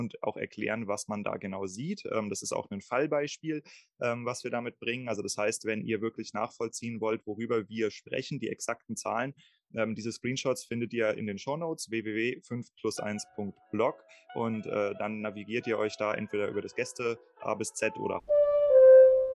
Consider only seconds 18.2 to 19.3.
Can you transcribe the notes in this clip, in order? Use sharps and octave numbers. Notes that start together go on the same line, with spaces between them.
D5
C5